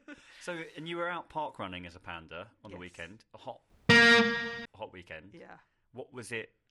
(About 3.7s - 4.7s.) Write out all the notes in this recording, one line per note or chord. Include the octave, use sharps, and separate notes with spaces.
A#3